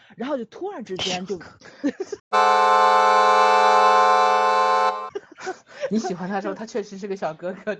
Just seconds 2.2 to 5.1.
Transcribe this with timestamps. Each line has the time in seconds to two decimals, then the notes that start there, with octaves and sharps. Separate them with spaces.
2.33 G#3 A4 C5 F#5 D6 E6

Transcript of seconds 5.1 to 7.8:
你喜欢他的时候，他确实是个小哥哥。